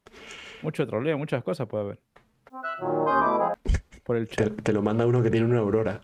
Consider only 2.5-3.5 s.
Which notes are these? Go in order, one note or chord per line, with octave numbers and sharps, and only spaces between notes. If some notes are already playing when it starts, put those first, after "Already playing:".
C4
E5 E6 F#6
A#2 D#3 F#3
D#2 C#4 C6 D#6 G6
B2 A3 E4 D6
F3 G#3 C4 G#4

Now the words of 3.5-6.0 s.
Por el Te, chat, te lo manda uno que tiene una aurora.